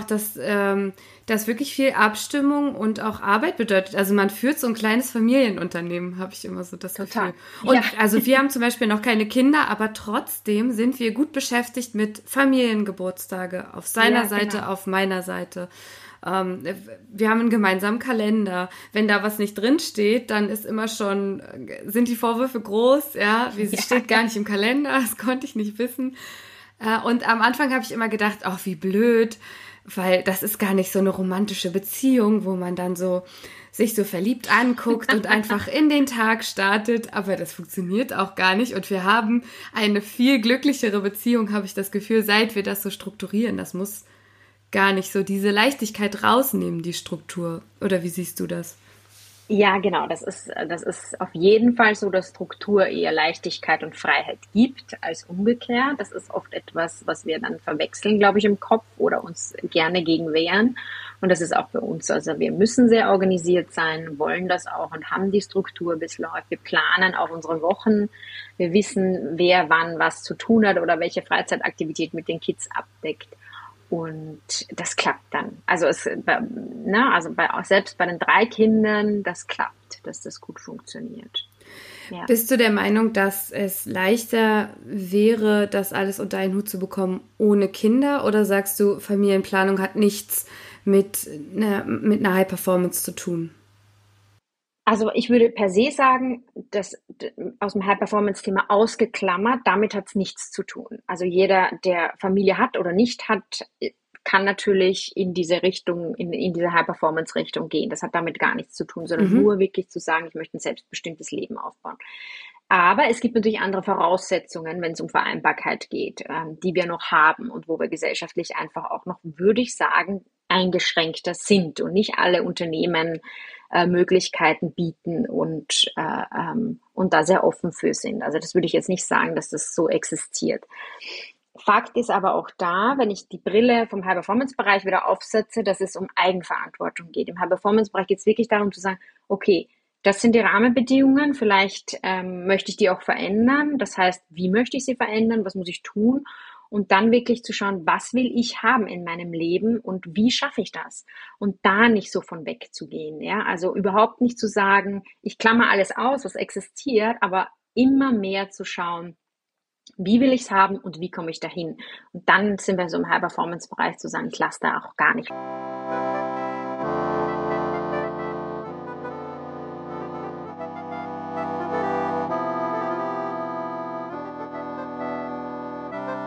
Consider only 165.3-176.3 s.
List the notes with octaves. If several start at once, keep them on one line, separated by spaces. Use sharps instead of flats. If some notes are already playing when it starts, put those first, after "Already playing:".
Already playing: C3 G3 C4 E4
B4
D5
E5
F2 D3 F3 A3
E5
E5
F5
D5
E5
E5
F2 D3 F3 B3 A4
B4
B4
A4
A4
G4
A4
G4
G2 E3 B3 A4
E5
F5
F5
E5
F4
A4
G4
C3 F3 B3 E4
A4
G4
F4
G4
E2 B2 B3 D4 F4
G4
A4
E5
C5
E5
C3 G3 D4 E5
C5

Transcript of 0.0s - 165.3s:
auch, dass ähm, das wirklich viel Abstimmung und auch Arbeit bedeutet. Also man führt so ein kleines Familienunternehmen, habe ich immer so das Total. Gefühl. Und ja. also wir haben zum Beispiel noch keine Kinder, aber trotzdem sind wir gut beschäftigt mit Familiengeburtstage auf seiner Seite, genau. auf meiner Seite. Ähm, wir haben einen gemeinsamen Kalender. Wenn da was nicht drin steht, dann ist immer schon, sind die Vorwürfe groß, ja, wie ja. steht gar nicht im Kalender, das konnte ich nicht wissen. Äh, und am Anfang habe ich immer gedacht, ach, wie blöd, weil das ist gar nicht so eine romantische Beziehung, wo man dann so sich so verliebt anguckt und einfach in den Tag startet, aber das funktioniert auch gar nicht und wir haben eine viel glücklichere Beziehung, habe ich das Gefühl, seit wir das so strukturieren. Das muss gar nicht so diese Leichtigkeit rausnehmen, die Struktur. Oder wie siehst du das? Ja, genau. Das ist, das ist auf jeden Fall so, dass Struktur eher Leichtigkeit und Freiheit gibt als umgekehrt. Das ist oft etwas, was wir dann verwechseln, glaube ich, im Kopf oder uns gerne gegen wehren. Und das ist auch für uns. Also wir müssen sehr organisiert sein, wollen das auch und haben die Struktur bis läuft. Wir planen auch unsere Wochen. Wir wissen, wer wann was zu tun hat oder welche Freizeitaktivität mit den Kids abdeckt. Und das klappt dann. Also es, ne, also bei, selbst bei den drei Kindern, das klappt, dass das gut funktioniert. Ja. Bist du der Meinung, dass es leichter wäre, das alles unter einen Hut zu bekommen ohne Kinder? Oder sagst du, Familienplanung hat nichts mit einer, mit einer High Performance zu tun? Also ich würde per se sagen, dass aus dem High-Performance-Thema ausgeklammert, damit hat es nichts zu tun. Also jeder, der Familie hat oder nicht hat, kann natürlich in diese Richtung, in, in diese High-Performance-Richtung gehen. Das hat damit gar nichts zu tun, sondern mhm. nur wirklich zu sagen, ich möchte ein selbstbestimmtes Leben aufbauen. Aber es gibt natürlich andere Voraussetzungen, wenn es um Vereinbarkeit geht, ähm, die wir noch haben und wo wir gesellschaftlich einfach auch noch, würde ich sagen, eingeschränkter sind und nicht alle Unternehmen äh, Möglichkeiten bieten und, äh, ähm, und da sehr offen für sind. Also das würde ich jetzt nicht sagen, dass das so existiert. Fakt ist aber auch da, wenn ich die Brille vom High-Performance-Bereich wieder aufsetze, dass es um Eigenverantwortung geht. Im High-Performance-Bereich geht es wirklich darum zu sagen, okay, das sind die Rahmenbedingungen, vielleicht ähm, möchte ich die auch verändern. Das heißt, wie möchte ich sie verändern, was muss ich tun? Und dann wirklich zu schauen, was will ich haben in meinem Leben und wie schaffe ich das? Und da nicht so von wegzugehen. Ja? Also überhaupt nicht zu sagen, ich klammer alles aus, was existiert, aber immer mehr zu schauen, wie will ich es haben und wie komme ich dahin? Und dann sind wir so im High-Performance-Bereich zu sagen, ich lasse da auch gar nicht